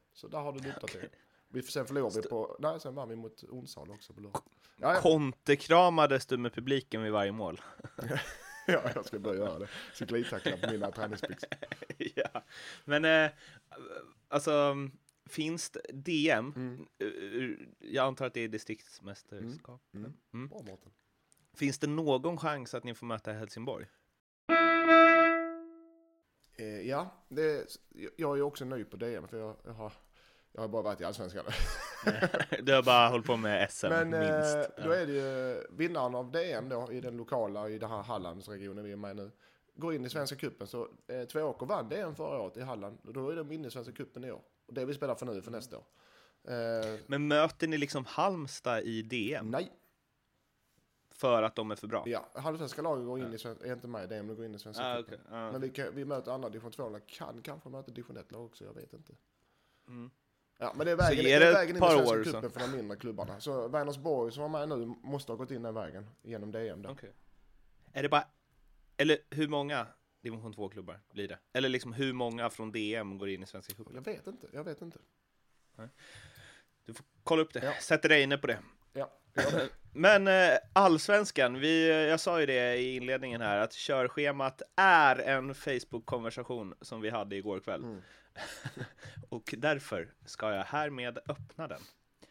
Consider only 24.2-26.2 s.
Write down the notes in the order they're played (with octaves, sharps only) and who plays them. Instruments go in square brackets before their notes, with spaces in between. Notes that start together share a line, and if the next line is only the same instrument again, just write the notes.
[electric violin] E4
E4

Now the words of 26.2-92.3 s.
Eh, ja, det, jag är också ny på DM för jag, jag, har, jag har bara varit i Allsvenskan. du har bara hållit på med SM Men eh, minst. då är det ju vinnaren av DM då i den lokala, i den här Hallandsregionen vi är med i nu. Går in i Svenska cupen så eh, Tvååker vann DM förra året i Halland. Och då är de inne i Svenska cupen i år. Och det vi spelar för nu för nästa år. Eh, Men möter ni liksom Halmstad i DM nej, för att de är för bra? ja, halvsvenska laget går in i Svenska, är inte med i DM, de går in i Svenska Ah, okej. Ah, Men vi, kan, vi möter andra division 2-lag, kan kanske möta division 1-lag också, jag vet inte. Ja, men det är vägen, det är vägen ett in i Svenska cupen för de mindre klubbarna. Så Vänersborg som var med nu måste ha gått in den vägen genom DM då. Okej. Är det bara, eller hur många division 2-klubbar blir det? Eller liksom hur många från DM går in i Svenska cupen? Jag vet inte, jag vet inte. Du får kolla upp det, Ja. sätter dig inne på det. Ja. Men eh, allsvenskan, vi, jag sa ju det i inledningen här, att körschemat är en Facebook-konversation som vi hade igår kväll. Mm. Och därför ska jag härmed öppna den.